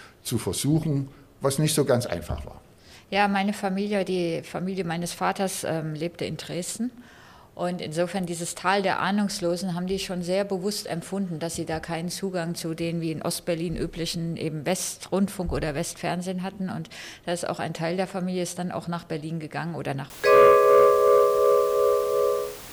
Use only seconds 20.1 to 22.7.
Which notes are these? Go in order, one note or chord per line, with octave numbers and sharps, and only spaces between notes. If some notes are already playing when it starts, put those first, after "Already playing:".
G#4 B4 C#5 D#5 C6 D6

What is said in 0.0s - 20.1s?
zu versuchen, was nicht so ganz einfach war. Ja, meine Familie, die Familie meines Vaters ähm, lebte in Dresden. Und insofern dieses Tal der Ahnungslosen haben die schon sehr bewusst empfunden, dass sie da keinen Zugang zu den wie in Ostberlin üblichen eben Westrundfunk oder Westfernsehen hatten. Und da ist auch ein Teil der Familie ist dann auch nach Berlin gegangen oder nach